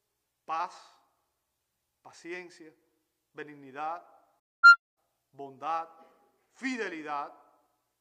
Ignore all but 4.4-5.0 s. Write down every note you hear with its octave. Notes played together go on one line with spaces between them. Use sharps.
F6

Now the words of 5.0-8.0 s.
bondad, fidelidad,